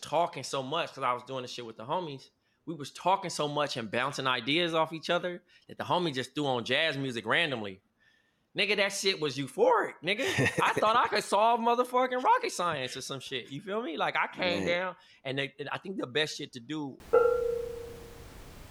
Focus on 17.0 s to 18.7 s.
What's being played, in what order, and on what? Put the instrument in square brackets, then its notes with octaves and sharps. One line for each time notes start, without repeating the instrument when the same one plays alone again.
[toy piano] A#4 B4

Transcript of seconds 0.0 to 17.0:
talking so much because I was doing the shit with the homies. We was talking so much and bouncing ideas off each other that the homie just threw on jazz music randomly. Nigga, that shit was euphoric, nigga. I thought I could solve motherfucking rocket science or some shit. You feel me? Like I came down, and, they, and I think the best shit to do,